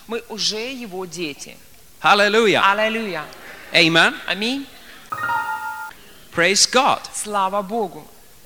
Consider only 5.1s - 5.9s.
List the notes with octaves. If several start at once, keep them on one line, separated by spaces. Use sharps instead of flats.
D#6
A#6
F6
A#5
A5